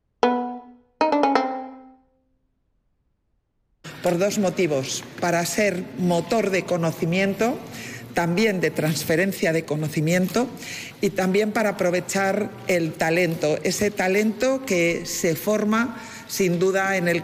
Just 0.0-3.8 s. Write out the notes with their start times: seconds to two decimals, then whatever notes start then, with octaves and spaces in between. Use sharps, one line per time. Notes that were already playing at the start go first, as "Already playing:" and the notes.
0.23 B3
1.01 D#4
1.12 D4
1.23 C#4
1.35 C4